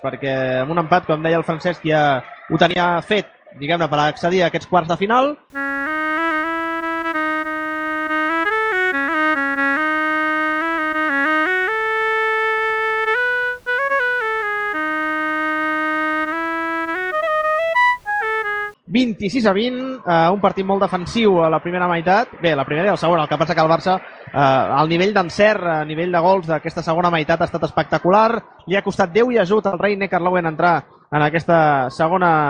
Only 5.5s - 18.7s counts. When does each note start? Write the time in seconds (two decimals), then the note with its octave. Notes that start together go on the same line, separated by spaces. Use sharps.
5.55 C#4
5.87 D#4
6.18 E4
6.31 D#4
6.44 E4
6.82 E4
7.03 E4
7.14 D#4
7.45 D#4
8.08 D#4
8.30 E4
8.45 G#4
8.50 A4
8.72 F#4
8.93 C#4
9.09 E4
9.14 D#4
9.35 C#4
9.56 C#4
9.77 D#4
10.62 E4
10.78 D#4
10.93 D#4
11.10 C#4
11.25 D#4
11.47 F#4
11.68 A4
13.06 A4
13.15 B4
13.67 B4
13.79 C#5
13.90 C#5
14.00 B4
14.21 A4
14.42 G#4
14.74 D#4
16.26 D#4
16.32 E4
16.87 E4
16.95 F#4
17.12 D#5
17.22 E5
17.27 D#5
17.43 D#5
17.59 E5
17.75 B5
18.07 G#5
18.22 A4
18.44 G#4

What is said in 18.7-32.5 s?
26 a 20, eh, un partit molt defensiu a la primera meitat. Bé, la primera i la segona, el que passa que el Barça, eh, el nivell d'encert, a nivell de gols d'aquesta segona meitat ha estat espectacular. Li ha costat 10 i ajut al rei Necarlowen entrar en aquesta segona